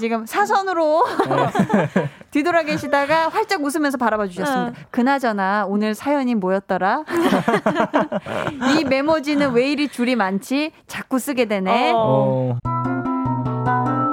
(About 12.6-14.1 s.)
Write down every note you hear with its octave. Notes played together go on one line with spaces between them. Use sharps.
B2 E4
C4 F4
C4 E4
B2 D#4
B2 A3
B2 B3
C4 D4